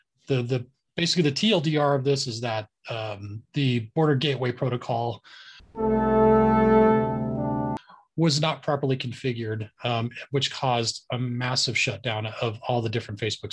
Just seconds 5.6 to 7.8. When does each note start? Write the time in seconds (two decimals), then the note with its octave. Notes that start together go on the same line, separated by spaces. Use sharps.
5.76 C2 C3 G3 A3 A4
6.83 D2 C3 G3
7.36 D4